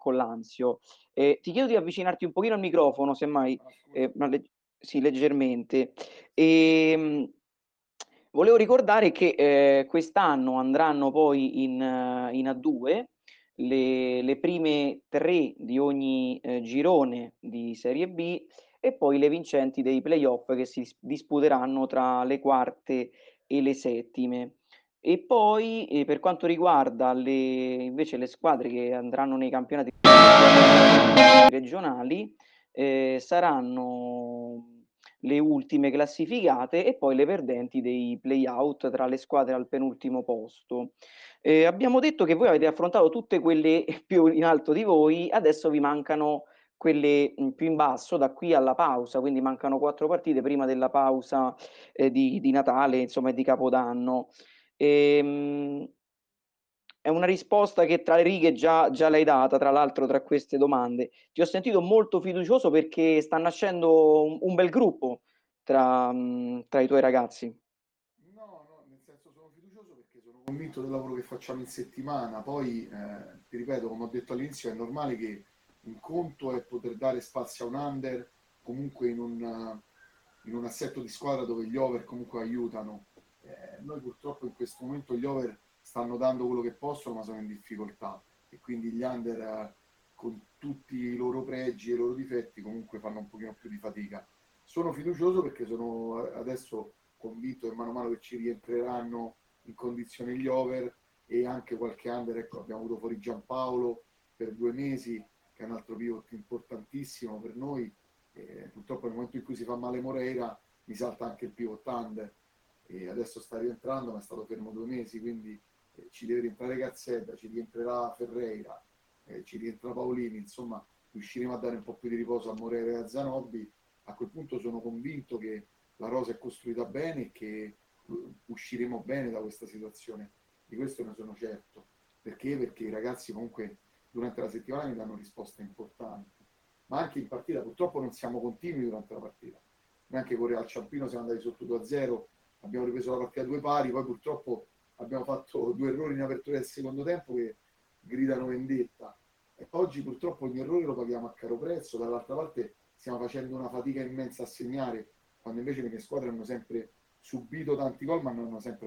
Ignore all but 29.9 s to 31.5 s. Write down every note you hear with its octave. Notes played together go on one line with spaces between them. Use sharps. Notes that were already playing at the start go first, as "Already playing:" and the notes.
A2 C#4 D#5 D6 E6
C4 D#5 G#5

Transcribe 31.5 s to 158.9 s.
regionali, eh, saranno le ultime classificate e poi le perdenti dei playout tra le squadre al penultimo posto. Eh, abbiamo detto che voi avete affrontato tutte quelle più in alto di voi, adesso vi mancano quelle mh, più in basso da qui alla pausa, quindi mancano quattro partite prima della pausa eh, di, di, Natale, insomma, di Capodanno. E, ehm, è una risposta che tra le righe già, già l'hai data, tra l'altro, tra queste domande. Ti ho sentito molto fiducioso perché sta nascendo un, un bel gruppo tra, mh, tra i tuoi ragazzi. No, no, nel senso sono fiducioso perché sono convinto del lavoro che facciamo in settimana. Poi, eh, ti ripeto, come ho detto all'inizio, è normale che un conto è poter dare spazio a un under comunque in un, in un assetto di squadra dove gli over comunque aiutano. Eh, noi purtroppo in questo momento gli over stanno dando quello che possono ma sono in difficoltà e quindi gli under eh, con tutti i loro pregi e i loro difetti comunque fanno un pochino più di fatica. Sono fiducioso perché sono adesso convinto che mano a mano che ci rientreranno in condizione gli over e anche qualche under, ecco abbiamo avuto fuori Giampaolo per due mesi, che è un altro pivot importantissimo per noi. Eh, purtroppo nel momento in cui si fa male Moreira mi salta anche il pivot under e adesso sta rientrando ma è stato fermo due mesi quindi eh, ci deve rientrare Gazzetta, ci rientrerà Ferreira, eh, ci rientra Paolini, insomma riusciremo a dare un po' più di riposo a Moreira e a Zanobbi. A quel punto sono convinto che la rosa è costruita bene e che usciremo bene da questa situazione, di questo ne sono certo. Perché? Perché i ragazzi comunque durante la settimana mi danno risposte importanti, ma anche in partita purtroppo non siamo continui durante la partita. Neanche con Real Ciampino siamo andati sotto 2-0, abbiamo ripreso la partita a due pari, poi purtroppo abbiamo fatto due errori in apertura del secondo tempo che gridano vendetta. E oggi purtroppo ogni errore lo paghiamo a caro prezzo, dall'altra parte stiamo facendo una fatica immensa a segnare, quando invece le mie squadre hanno sempre subito tanti gol, ma ne hanno sempre